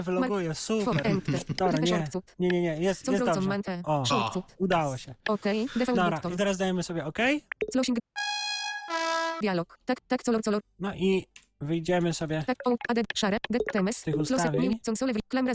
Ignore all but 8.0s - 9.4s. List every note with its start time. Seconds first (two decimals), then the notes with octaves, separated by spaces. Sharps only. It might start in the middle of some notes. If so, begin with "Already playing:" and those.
8.17 G#5
8.89 E4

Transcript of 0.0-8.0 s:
wyloguję, super. Dobra, nie, nie, nie, nie, jest, jest dobrze. O, udało się. OK. Default Dobra, i teraz dajemy sobie OK. Closing